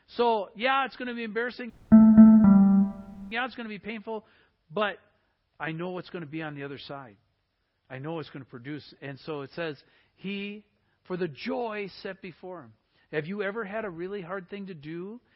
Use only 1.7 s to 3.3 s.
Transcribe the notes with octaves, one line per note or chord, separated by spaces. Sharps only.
A3
A3
G3